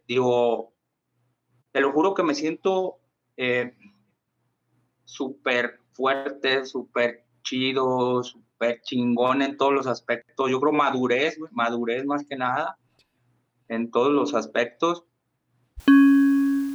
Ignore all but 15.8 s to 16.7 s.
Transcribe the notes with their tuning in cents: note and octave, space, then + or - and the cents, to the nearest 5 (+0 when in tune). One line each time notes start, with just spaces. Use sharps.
C#4 +0